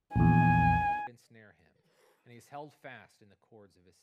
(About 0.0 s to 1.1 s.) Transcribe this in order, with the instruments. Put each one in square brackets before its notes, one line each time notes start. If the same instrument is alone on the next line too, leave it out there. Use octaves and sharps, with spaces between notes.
[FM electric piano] A#1 E2 [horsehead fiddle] G#5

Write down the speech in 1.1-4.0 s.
ensnare him, and he is held fast in the cords of his